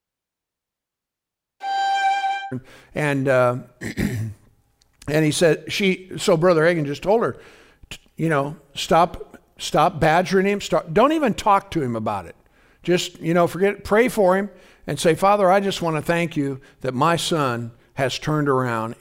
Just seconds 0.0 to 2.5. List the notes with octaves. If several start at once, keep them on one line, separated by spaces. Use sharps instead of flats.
G5